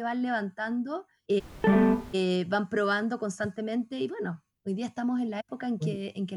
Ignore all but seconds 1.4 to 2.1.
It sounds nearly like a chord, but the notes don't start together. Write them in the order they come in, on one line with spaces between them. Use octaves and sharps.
A4 G3 G4 A3 B3